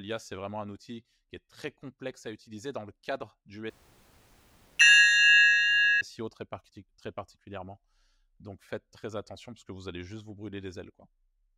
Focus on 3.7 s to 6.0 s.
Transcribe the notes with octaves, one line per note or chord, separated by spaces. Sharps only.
G#6 A#6 E7 F7